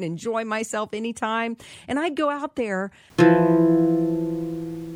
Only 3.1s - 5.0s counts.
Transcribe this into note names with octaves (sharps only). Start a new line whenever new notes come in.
E3 F3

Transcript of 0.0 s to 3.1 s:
enjoy myself anytime. And I'd go out there